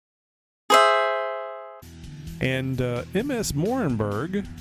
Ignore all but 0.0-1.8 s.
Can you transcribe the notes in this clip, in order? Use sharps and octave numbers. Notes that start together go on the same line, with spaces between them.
G#4 C5 E5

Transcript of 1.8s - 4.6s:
And uh, MS Morenberg